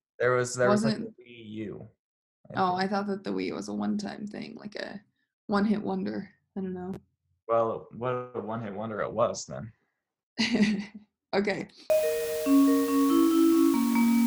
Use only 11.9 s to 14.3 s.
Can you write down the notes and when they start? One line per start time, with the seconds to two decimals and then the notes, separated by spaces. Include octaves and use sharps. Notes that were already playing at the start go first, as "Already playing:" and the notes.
Already playing: D#5
12.03 A#4
12.24 D#5
12.46 C#4
12.67 A#4
12.88 C#4
13.10 E4
13.31 E4
13.52 C#4
13.74 A#3
13.95 A#3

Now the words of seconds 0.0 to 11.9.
There was there was like a Wasn't- Wii U. Oh, think. I thought that the Wii was a one-time thing, like a one hit wonder. I don't know. Well, what a one hit wonder it was then. okay,